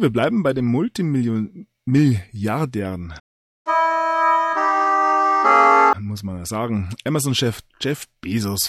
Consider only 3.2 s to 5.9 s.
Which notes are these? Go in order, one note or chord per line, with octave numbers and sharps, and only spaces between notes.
E4 D#5
D#4 G4
A#3 C#4 G#4 A4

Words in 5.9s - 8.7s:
muss man sagen. Amazon-Chef Jeff Bezos